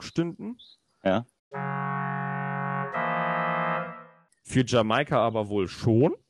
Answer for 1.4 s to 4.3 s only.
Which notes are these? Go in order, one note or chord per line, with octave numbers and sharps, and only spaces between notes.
C#3 F#3
E3 F3 A#3 D#5 E5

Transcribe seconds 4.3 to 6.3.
Für Jamaika aber wohl schon.